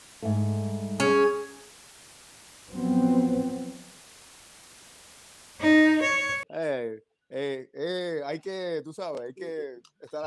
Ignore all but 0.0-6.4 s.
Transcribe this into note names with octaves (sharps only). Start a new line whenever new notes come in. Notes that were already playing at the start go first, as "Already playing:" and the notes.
G#2 A3
G3
C#4 G#4 G#6
F3 F#3 B3 C4
D#4
C#5